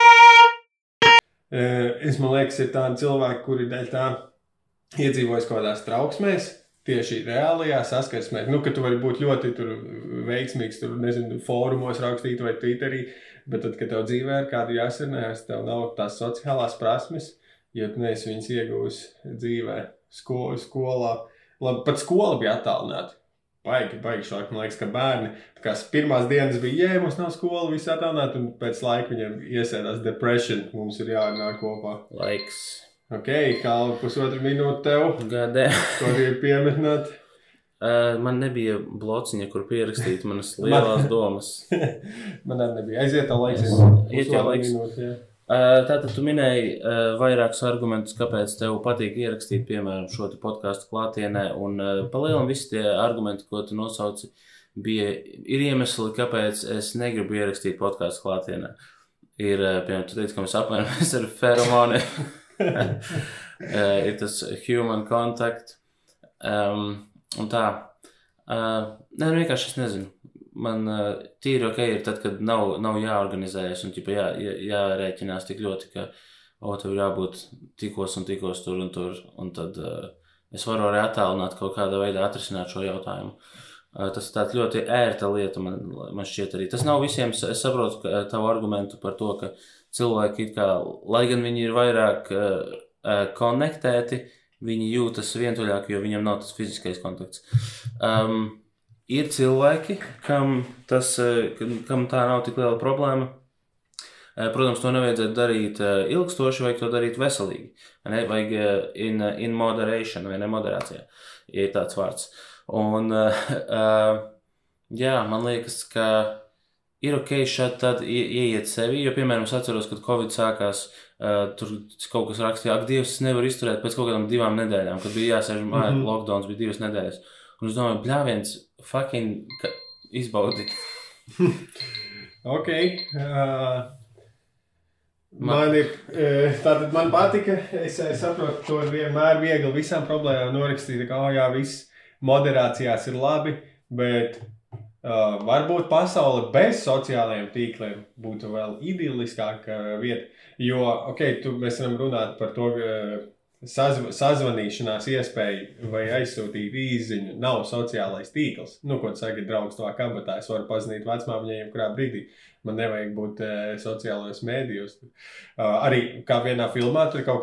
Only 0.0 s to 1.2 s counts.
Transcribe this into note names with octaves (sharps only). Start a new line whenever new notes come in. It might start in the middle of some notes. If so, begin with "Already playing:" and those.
Already playing: A#4
A#4